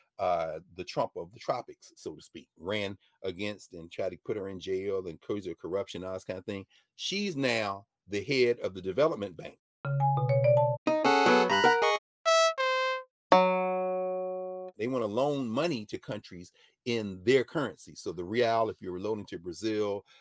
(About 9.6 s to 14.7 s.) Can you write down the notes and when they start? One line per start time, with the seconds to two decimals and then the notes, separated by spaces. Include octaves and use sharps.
9.85 C#3
10.00 G#5
10.17 B2
10.29 C#5
10.44 D5
10.57 A5
10.87 D#4
11.04 C#4 G#4 A4 F#5
11.26 F#3 B3
11.50 G2 A#5 B5 F#6
11.64 A#4 F#5
11.82 G#4 D#5 C#6
12.26 E5
12.58 C5
13.32 F#3